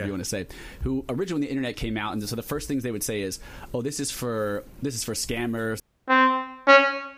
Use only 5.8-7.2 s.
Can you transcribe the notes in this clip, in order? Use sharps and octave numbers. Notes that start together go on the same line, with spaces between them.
C4
C#4